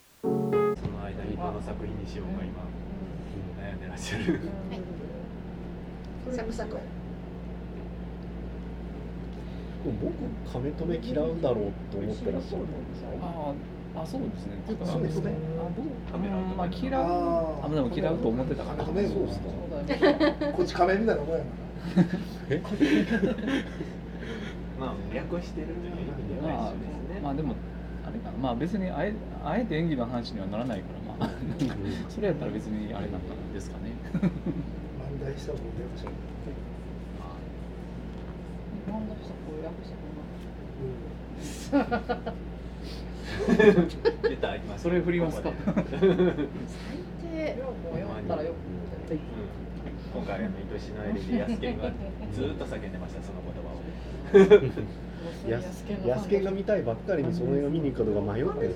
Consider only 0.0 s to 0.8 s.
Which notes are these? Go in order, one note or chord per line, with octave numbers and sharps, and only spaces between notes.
C#3 F#3 A3
G#4